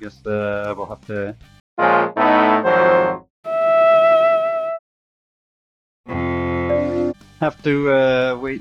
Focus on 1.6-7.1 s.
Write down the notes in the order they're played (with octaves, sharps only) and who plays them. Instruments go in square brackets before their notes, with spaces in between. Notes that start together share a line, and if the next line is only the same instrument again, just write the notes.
[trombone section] A#2 F3 G#3 C#4 F4
A2 A3 B3 D#4
G#1 F2 F3 F#3 C5
[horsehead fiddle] E5
[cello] F2 C3
[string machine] C4 D4 F4 [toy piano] D5